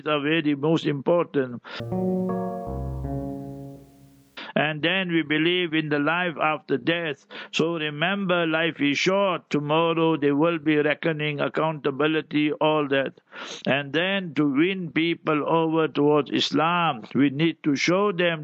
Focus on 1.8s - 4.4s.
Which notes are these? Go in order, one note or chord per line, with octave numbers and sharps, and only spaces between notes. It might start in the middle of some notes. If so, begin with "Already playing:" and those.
Already playing: A#2 D5
F#3
A#3 C#5
C2
C#3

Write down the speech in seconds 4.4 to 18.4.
And then we believe in the life after death. So remember, life is short. Tomorrow there will be reckoning, accountability, all that. And then to win people over towards Islam, we need to show them